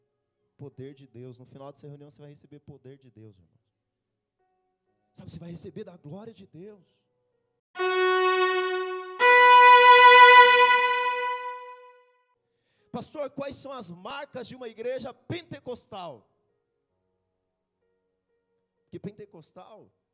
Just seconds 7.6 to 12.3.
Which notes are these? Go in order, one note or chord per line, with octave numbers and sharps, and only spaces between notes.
F#4
B4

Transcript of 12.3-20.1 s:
Pastor, quais são as marcas de uma igreja pentecostal? Porque pentecostal